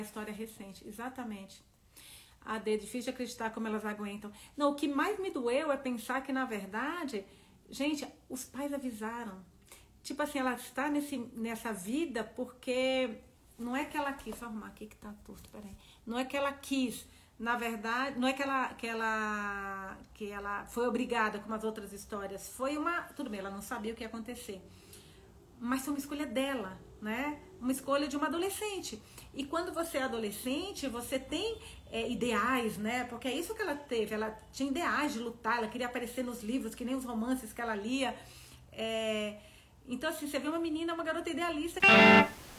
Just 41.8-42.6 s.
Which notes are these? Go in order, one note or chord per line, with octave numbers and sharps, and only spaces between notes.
G3 A3 D4 G4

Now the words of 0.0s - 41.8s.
história recente. Exatamente. A D, difícil de acreditar como elas aguentam. Não, o que mais me doeu é pensar que, na verdade, gente, os pais avisaram. Tipo assim, ela está nesse, nessa vida porque não é que ela quis. Vou arrumar aqui que tá torto, peraí. Não é que ela quis. Na verdade, não é que ela, que ela, que ela foi obrigada, como as outras histórias. Foi uma. Tudo bem, ela não sabia o que ia acontecer. Mas foi uma escolha dela né? Uma escolha de uma adolescente. E quando você é adolescente, você tem é, ideais, né? Porque é isso que ela teve. Ela tinha ideais de lutar, ela queria aparecer nos livros, que nem os romances que ela lia. É... Então, assim, você vê uma menina, uma garota idealista